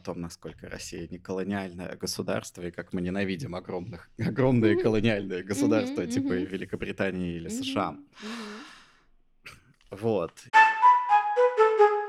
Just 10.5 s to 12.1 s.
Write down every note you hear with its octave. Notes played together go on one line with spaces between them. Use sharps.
A5
B5
G#5
B4
A4
G#4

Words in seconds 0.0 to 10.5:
том, насколько Россия не колониальное государство, и как мы ненавидим огромных, огромные колониальные государства, типа. Великобритании или. США. Вот,